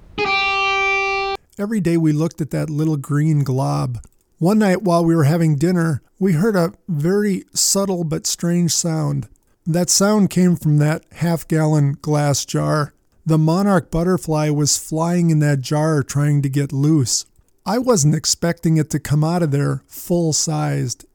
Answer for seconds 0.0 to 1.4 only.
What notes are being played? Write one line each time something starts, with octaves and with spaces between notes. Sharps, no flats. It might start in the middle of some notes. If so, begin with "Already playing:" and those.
G#4
G4